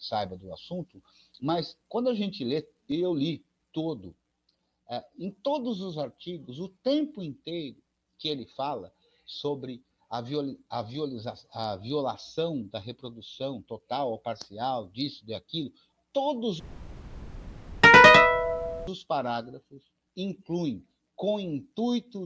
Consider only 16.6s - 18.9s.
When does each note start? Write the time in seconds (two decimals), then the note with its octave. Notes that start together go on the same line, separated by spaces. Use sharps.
17.83 A#4
17.94 B4
18.04 D#5
18.14 E5